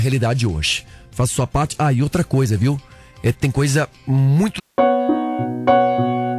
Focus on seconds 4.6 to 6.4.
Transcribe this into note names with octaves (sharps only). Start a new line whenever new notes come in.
B3 C#5 F#5
D#4
B2
B3 C#5 F#5
B2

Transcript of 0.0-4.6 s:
realidade hoje. Faça sua parte. Ah, e outra coisa, viu? É, tem coisa muito